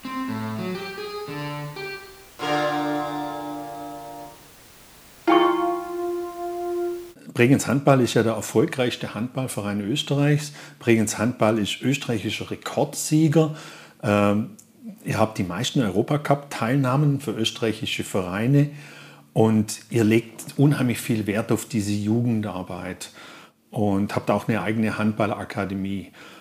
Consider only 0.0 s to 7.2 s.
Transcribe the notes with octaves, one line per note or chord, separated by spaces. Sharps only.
C4
A2
F#3
G4
G#4
D3
G4
A#2 D3 A#4
E4 F4 G5 C#6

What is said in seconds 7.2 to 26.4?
Bregenz Handball ist ja der erfolgreichste Handballverein Österreichs. Bregenz Handball ist österreichischer Rekordsieger. Ähm, ihr habt die meisten Europacup-Teilnahmen für österreichische Vereine und ihr legt unheimlich viel Wert auf diese Jugendarbeit und habt auch eine eigene Handballakademie.